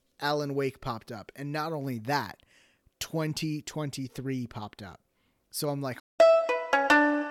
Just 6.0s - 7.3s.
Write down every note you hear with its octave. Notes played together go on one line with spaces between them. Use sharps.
E5
B4
C#4
D4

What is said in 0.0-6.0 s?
Alan Wake popped up, and not only that, 2023 popped up. So I'm like,